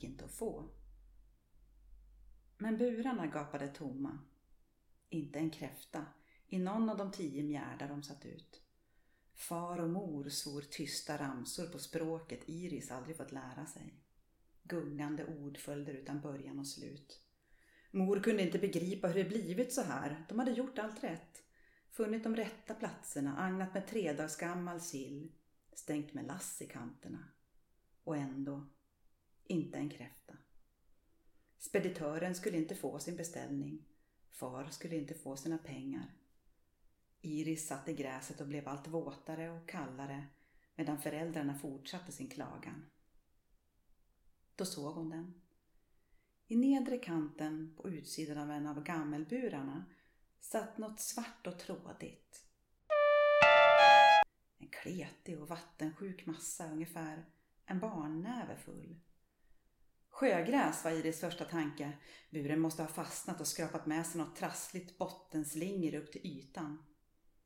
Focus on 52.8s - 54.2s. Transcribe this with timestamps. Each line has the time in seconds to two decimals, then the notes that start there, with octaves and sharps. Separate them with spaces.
52.92 D5
53.42 E5 F5 A5
53.77 G#5